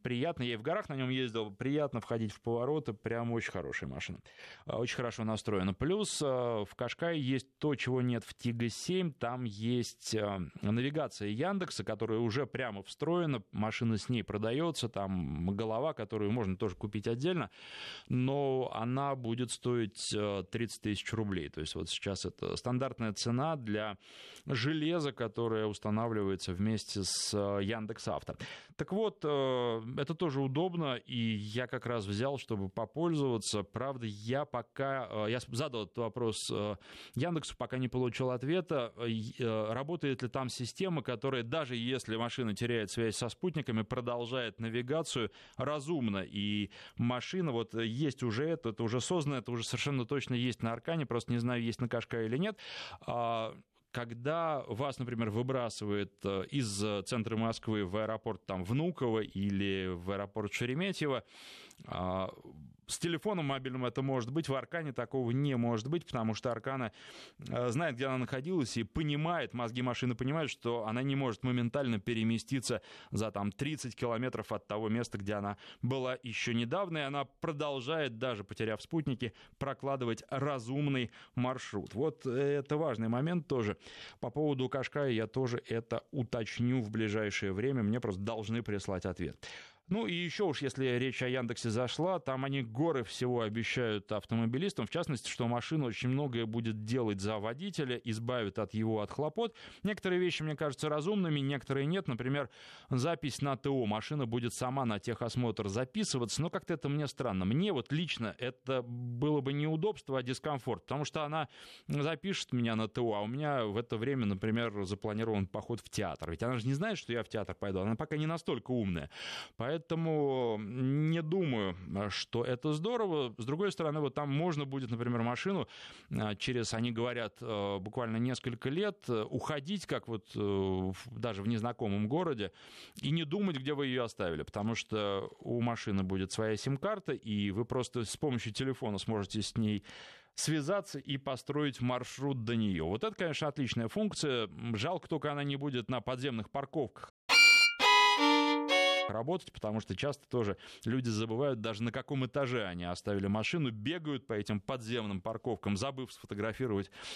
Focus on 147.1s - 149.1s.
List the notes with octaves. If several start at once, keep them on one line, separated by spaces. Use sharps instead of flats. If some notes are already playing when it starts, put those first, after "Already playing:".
F6 D7
G#4 B5
D4 A#4
F#4 C#5